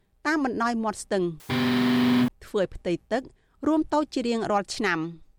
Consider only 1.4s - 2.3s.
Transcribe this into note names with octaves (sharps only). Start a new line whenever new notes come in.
B2 G4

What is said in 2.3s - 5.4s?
ធ្វើឲ្យផ្ទៃទឹករួមតូចជារៀងរាល់ឆ្នាំ